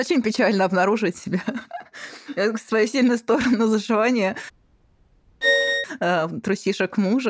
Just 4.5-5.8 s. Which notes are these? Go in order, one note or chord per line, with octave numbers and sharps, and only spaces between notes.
A#4 C#5 A#6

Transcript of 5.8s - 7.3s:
э, трусишек мужа.